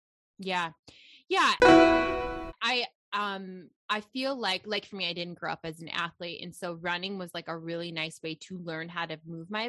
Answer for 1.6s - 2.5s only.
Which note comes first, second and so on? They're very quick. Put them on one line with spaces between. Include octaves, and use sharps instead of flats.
B4 F#4 E4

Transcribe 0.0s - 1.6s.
Yeah. Yeah.